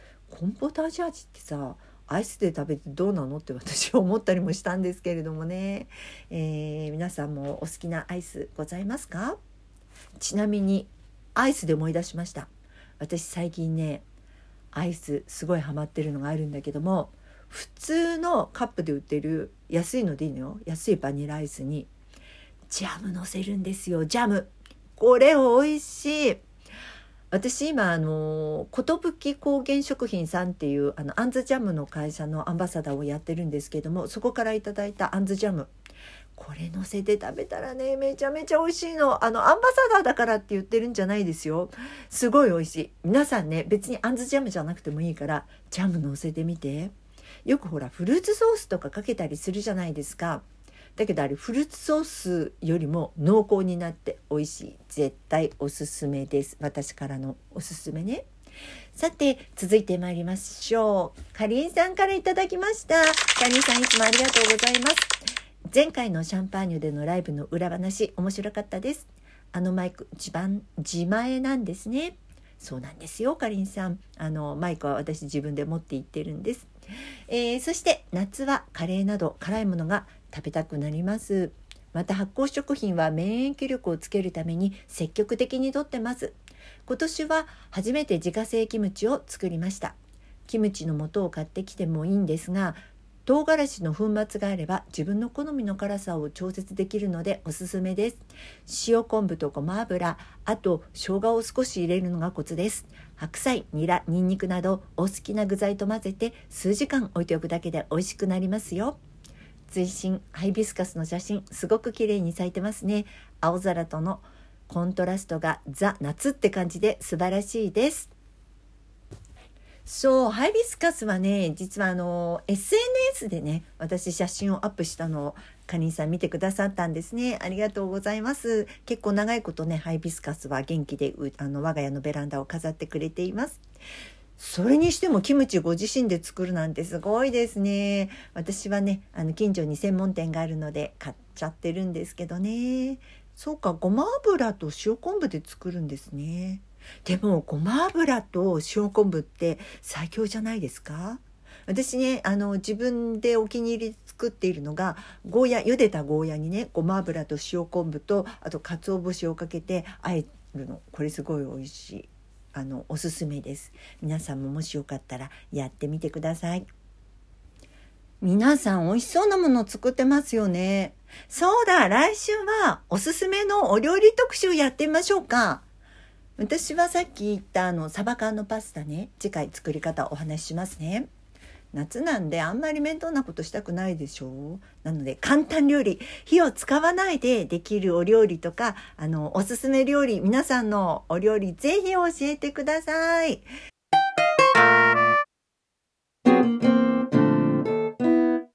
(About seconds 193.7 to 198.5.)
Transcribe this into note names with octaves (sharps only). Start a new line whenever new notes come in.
G5
D#5 F5
C5 C#6
A#2 A3 A#4
D5
F#3 B3 C4 F4 F#4 G#4
A#3
E2 A#3 C4
A#2 D3 F3 A3 C4
D#2 A4
B3 E4